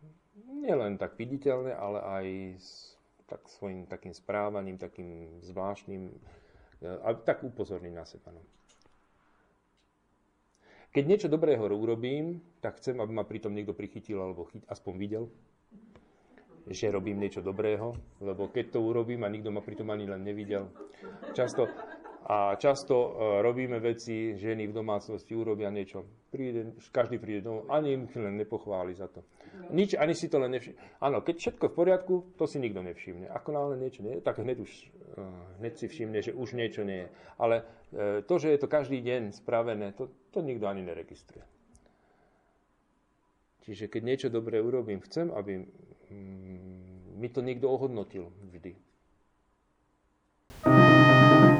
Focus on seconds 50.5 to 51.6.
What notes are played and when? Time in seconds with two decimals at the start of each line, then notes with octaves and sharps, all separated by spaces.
50.66 C3 D#3 D#5
50.77 D3 F3
50.88 C3 D#3
50.98 D3
51.09 C3
51.21 D3
51.31 C3 D#3
51.42 D3 F3